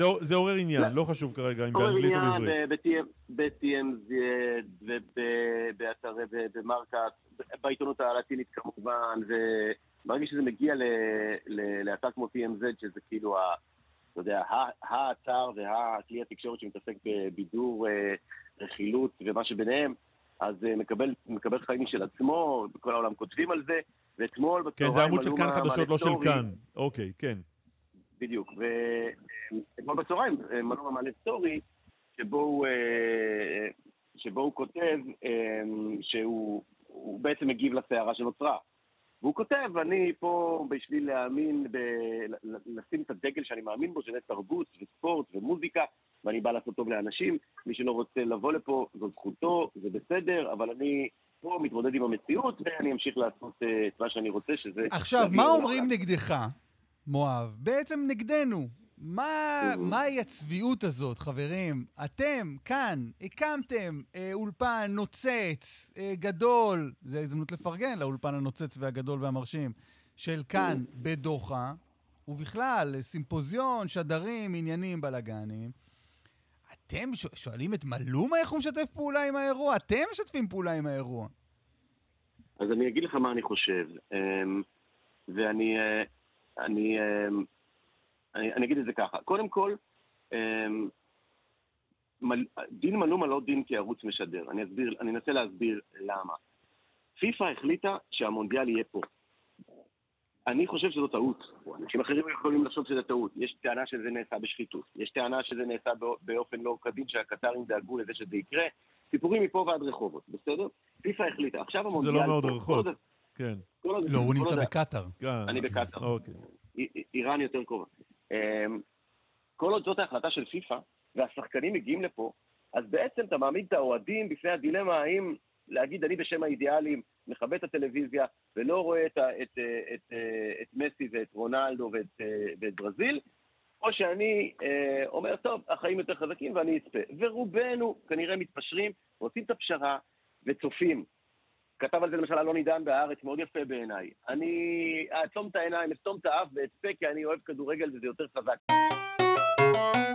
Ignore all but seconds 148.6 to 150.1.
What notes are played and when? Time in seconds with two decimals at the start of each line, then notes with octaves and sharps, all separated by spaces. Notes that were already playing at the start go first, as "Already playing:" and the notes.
148.69 D#4
148.90 G4
149.19 F#4
149.37 E5
149.58 C#3
149.74 A3
149.94 B3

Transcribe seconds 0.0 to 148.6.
זה- עורר עניין, לא. לא חשוב כרגע אם באנגלית או בעברית. ב-TMZ ובאתרי, במרקט, בעיתונות הלטינית כמובן, וברגע שזה מגיע לאתר כמו TMZ, שזה כאילו, אתה יודע, האתר והכלי התקשורת שמתעסק בבידור, אה, רכילות ומה שביניהם, אז אה, מקבל, חיים משל עצמו, בכל העולם כותבים על זה, ואתמול בצהריים... כן, זה עמוד של כאן חדשות, לא של. כאן. אוקיי, כן. בדיוק, ואתמול בצהריים מלון מעלה סטורי, שבו הוא, אה, שבו הוא כותב אה, שהוא הוא בעצם מגיב לסערה שנוצרה. והוא כותב, אני פה בשביל להאמין, ב, לשים את הדגל שאני מאמין בו, שזה תרבות וספורט ומוזיקה, ואני בא לעשות טוב לאנשים. מי שלא רוצה לבוא לפה, זו זכותו, זה בסדר, אבל אני פה מתמודד עם המציאות, ואני אמשיך לעשות אה, את מה שאני רוצה, שזה... עכשיו, מה. אומרים נגדך, מואב? בעצם נגדנו. מה, מהי הצביעות הזאת, חברים? אתם, כאן, הקמתם אה, אולפן נוצץ, אה, גדול, זו הזדמנות לפרגן לאולפן הנוצץ והגדול והמרשים, של כאן בדוחה, ובכלל, סימפוזיון, שדרים, עניינים, בלאגנים. אתם שואלים את מלומה איך הוא משתף פעולה עם האירוע? אתם משתפים פעולה עם האירוע. אז אני אגיד לך מה אני חושב. אמ, ואני אה, אני, אמ, אני, אני אגיד את זה ככה. קודם כל, אמ, דין מלומה לא דין כערוץ משדר. אני אסביר, אני אנסה להסביר למה. פיפ"א החליטה שהמונדיאל יהיה פה. אני חושב שזו טעות. אנשים אחרים יכולים לחשוב שזו טעות. יש טענה שזה נעשה בשחיתות. יש טענה שזה נעשה באופן לא כדין, שהקטרים דאגו לזה שזה יקרה. סיפורים מפה ועד רחובות, בסדר? פיפ"א החליטה. עכשיו המונדיאל... זה לא מאוד רחוק, כן. לא, הוא נמצא בקטאר. אני בקטאר. אוקיי. איראן יותר קרובה. אמ, כל עוד זאת ההחלטה של פיפ"א, והשחקנים מגיעים לפה, אז בעצם אתה מעמיד את האוהדים בפני הדילמה האם להגיד אני בשם האידיאלים מכבד את הטלוויזיה ולא רואה את, את, את, את מסי ואת רונלדו ואת, ואת ברזיל, או שאני אה, אומר, טוב, החיים יותר חזקים ואני אצפה. ורובנו כנראה מתפשרים, רוצים את הפשרה וצופים. כתב על זה למשל אלון עידן בהארץ, מאוד יפה בעיניי. אני אעצום את העיניים, אסתום את האף ואצפה כי אני אוהב כדורגל וזה יותר חזק